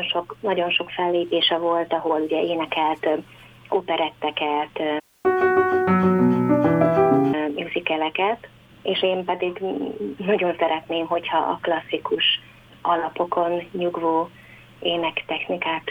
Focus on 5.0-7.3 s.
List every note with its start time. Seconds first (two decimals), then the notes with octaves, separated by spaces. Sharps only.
5.25 F#4
5.41 F#4
5.57 F#4
5.72 F#4
5.87 F#3
6.03 F#3
6.19 B2
6.33 B2
6.49 D4
6.64 E3
6.81 E4
6.96 G4
7.11 C#3